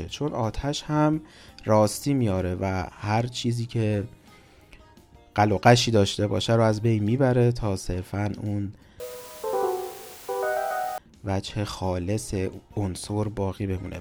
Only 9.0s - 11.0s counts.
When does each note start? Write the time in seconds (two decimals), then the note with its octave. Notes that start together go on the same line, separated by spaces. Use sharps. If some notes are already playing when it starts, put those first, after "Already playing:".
Already playing: B4 D#5
9.44 A4 C5
9.53 G4 B4
9.63 F#4 A4
10.29 G4 B4
10.42 D#5 F#5
10.56 E5 G5
10.70 D#5 F#5